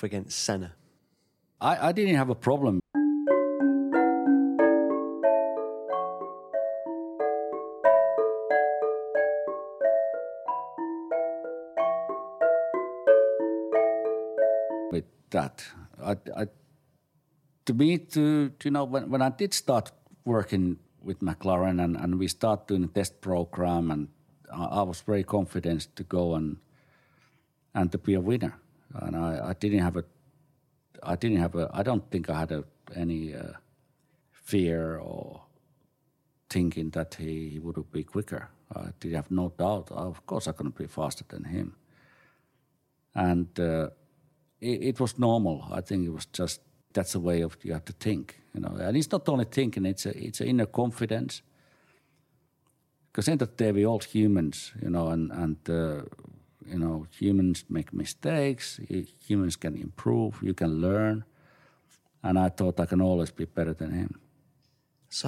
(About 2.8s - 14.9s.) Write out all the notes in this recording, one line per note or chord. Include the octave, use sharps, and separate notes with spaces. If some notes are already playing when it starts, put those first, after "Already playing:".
D4
F#4 C#5
C#4
E4 B4 F#5
C#4
E4 A4 D5 G5
G4
C#5 E5 A5
A4
C#5 F#5 C#6
G4
C#5 E5
E4
A4 D5 F#5
G4
C#5 E5 B5
A4
D5 F#5
A4
D5 G5
G4
C#5 E5
B4
F#5 B5
E4
B4 E5 G5
B4
E5 G5 C#6
G4
B4 E5
F#4
A4 C#5
E4
A4 E5 G5
A4
C#5 E5
E4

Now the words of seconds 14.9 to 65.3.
with that. I, I to me, to you know, when, when I did start working with McLaren and, and we start doing a test program, and I, was very confident to go and and to be a winner. And I, I didn't have a, I didn't have a, I don't think I had a, any uh, fear or thinking that he, he would be quicker. I did have no doubt. Of course, I couldn't be faster than him. And uh, it, it was normal. I think it was just that's a way of you have to think, you know. And it's not only thinking; it's a it's an inner confidence. because in that day we all humans, you know, and and uh, you know humans make mistakes. Humans can improve. You can learn, and I thought I can always be better than him. So